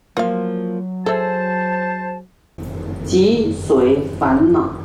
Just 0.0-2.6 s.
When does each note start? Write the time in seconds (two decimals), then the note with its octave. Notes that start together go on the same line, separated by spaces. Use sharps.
0.17 F3 F#3 A#3 F4 F5
1.06 G#4 A4 C5 E5 A5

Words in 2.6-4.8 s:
即随烦恼